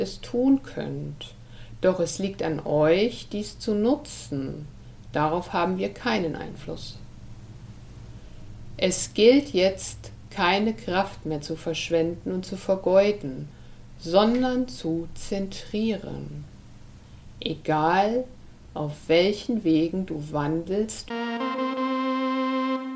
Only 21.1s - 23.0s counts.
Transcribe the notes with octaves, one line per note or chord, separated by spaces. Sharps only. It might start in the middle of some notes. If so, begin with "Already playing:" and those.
Already playing: A#3
C4
C4
C4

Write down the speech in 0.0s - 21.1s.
es tun könnt. Doch es liegt an euch, dies zu nutzen. Darauf haben wir keinen Einfluss. Es gilt jetzt, keine Kraft mehr zu verschwenden und zu vergeuden, sondern zu zentrieren. Egal, auf welchen Wegen du wandelst